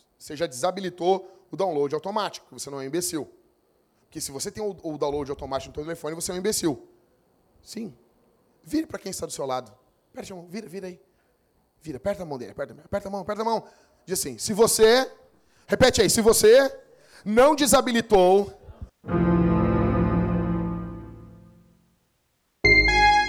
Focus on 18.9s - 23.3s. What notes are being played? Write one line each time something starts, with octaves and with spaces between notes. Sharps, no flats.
A1 D2 C3 E3 F3
G#1 C7
G#5